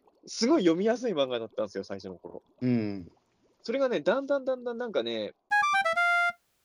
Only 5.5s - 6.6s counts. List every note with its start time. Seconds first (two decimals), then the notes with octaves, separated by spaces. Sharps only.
5.51 G#5
5.63 D6
5.74 G5
5.85 E5
5.96 F5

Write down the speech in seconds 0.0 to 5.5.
すごい読みやすい漫画だったんですよ、最初の頃。うん。それがね、だんだんだんだんなんかね、